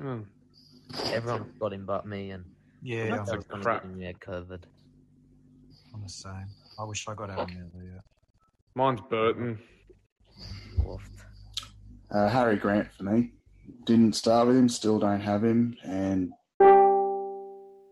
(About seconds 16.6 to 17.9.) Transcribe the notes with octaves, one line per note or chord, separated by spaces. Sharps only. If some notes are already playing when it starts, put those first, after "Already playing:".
Already playing: G4